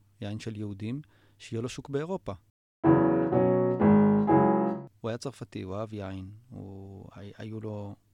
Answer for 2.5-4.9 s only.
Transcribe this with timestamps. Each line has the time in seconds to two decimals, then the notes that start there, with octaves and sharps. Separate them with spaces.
2.84 E2 C#3 F#3 E4
3.32 B2 F#3 C#4
3.80 G#1 G#2 G#3
4.27 C#2 C#3 F#3 E4 G#4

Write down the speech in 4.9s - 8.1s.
הוא היה צרפתי, הוא אהב יין, הוא, היו לו